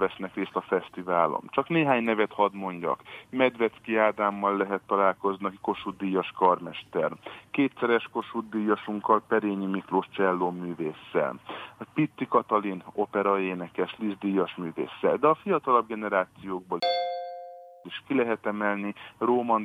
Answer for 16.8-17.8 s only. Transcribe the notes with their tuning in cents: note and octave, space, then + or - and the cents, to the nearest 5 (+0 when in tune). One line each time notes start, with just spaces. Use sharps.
C5 +0 F5 +15